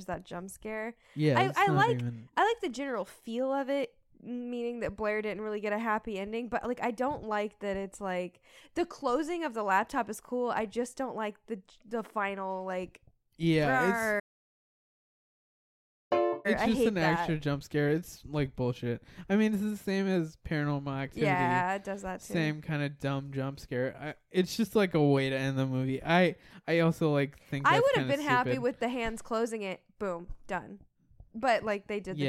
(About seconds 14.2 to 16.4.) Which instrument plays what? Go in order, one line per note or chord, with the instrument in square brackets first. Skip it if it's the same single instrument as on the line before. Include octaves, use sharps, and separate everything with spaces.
[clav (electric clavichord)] F4 [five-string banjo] A4 D5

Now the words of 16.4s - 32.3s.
it's it's just an that. extra jump scare. It's like bullshit. I mean, it's the same as Paranormal Activity. Yeah, it does that too. Same kind of dumb jump scare. I, it's just like a way to end the movie. I I also like think I would have been happy with the hands closing it. Boom, done. But like they did the